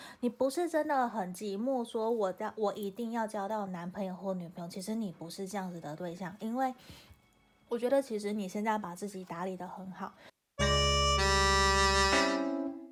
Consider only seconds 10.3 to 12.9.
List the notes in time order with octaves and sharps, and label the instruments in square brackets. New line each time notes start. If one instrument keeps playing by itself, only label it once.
[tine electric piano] C#2 G#3 A#6 [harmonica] D5
[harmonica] G3
[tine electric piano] C4 C#4 E4